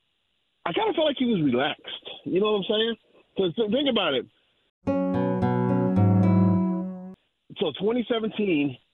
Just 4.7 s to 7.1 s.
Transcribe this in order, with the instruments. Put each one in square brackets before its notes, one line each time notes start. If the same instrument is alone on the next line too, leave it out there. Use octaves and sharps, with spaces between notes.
[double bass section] F#3 [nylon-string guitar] C#4
[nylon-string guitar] B2
B2
C#4
G#2
E4